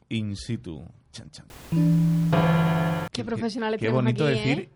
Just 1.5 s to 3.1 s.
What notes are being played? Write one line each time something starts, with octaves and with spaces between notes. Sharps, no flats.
E3 D4
G1 D2 E3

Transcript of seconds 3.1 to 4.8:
Qué profesionales Qué bonito aquí, decir ¿eh?